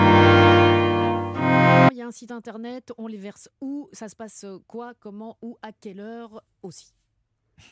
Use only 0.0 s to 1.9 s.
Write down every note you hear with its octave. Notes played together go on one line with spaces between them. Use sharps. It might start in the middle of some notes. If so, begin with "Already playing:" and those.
Already playing: G2 D#3 A#3 F4
C3 F3 C4 D#4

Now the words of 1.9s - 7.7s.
Il y a un site internet, on les verse où Ça se passe quoi Comment Où À quelle heure aussi